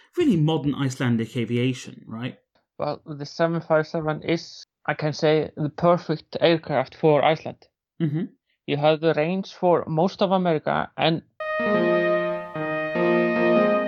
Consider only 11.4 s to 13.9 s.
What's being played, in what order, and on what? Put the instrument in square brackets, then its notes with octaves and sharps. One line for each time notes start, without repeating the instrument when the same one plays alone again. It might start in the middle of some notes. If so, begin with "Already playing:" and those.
Already playing: [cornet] D#5
[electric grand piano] A#3
G#3
F3
[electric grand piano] D#3 [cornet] D#5
[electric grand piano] F3 A#3
F3 A#3
G#3 C4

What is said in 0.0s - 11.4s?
really modern Icelandic aviation, right? Well, the 757 is, I can say, the perfect aircraft for Iceland. Mm-hmm. You have the range for most of America and